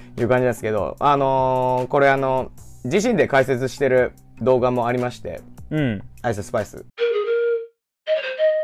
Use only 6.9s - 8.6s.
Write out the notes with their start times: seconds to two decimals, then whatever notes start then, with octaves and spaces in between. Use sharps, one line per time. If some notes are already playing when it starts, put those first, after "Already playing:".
6.98 A#4
7.12 G#4
7.25 A#4
8.07 D#5
8.15 C#5
8.22 C5
8.38 D#5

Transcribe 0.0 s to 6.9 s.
いう感じなんですけど、あのーこれあの、自身で解説してる動画もありまして、うんアイススパイス。